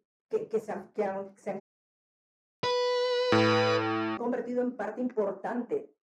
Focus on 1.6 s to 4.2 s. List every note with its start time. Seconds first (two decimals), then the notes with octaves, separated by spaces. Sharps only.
2.64 B4
3.32 A2